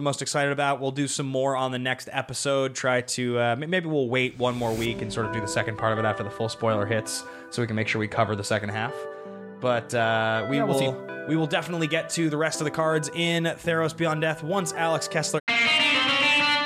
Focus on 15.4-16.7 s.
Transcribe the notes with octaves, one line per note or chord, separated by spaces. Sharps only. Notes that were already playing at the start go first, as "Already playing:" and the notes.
A#3
D#4
D4
C4
C#4
D4
D4